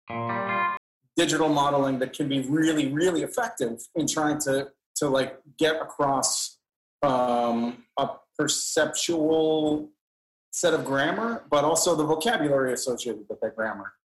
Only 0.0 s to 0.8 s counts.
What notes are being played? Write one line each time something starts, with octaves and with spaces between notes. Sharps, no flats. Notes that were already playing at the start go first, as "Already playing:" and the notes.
A#2
G3
F4